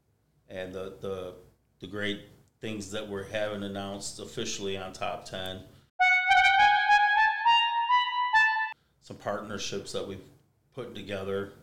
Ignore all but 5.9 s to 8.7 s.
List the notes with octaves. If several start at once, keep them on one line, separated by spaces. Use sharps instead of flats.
F#5
G5
F#5
G5
G#5
G#5
A5
A#5
B5
A5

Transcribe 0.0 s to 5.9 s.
and the the the great things that we're having announced officially on top ten,